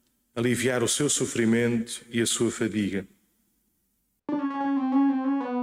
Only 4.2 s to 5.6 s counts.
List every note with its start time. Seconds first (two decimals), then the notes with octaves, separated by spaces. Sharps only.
4.29 D4
4.39 C#4
4.50 C#4
4.60 C#4
4.77 C4
4.92 C#4
5.09 C4
5.24 C#4
5.40 B3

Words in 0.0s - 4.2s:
aliviar o seu sofrimento e a sua fadiga.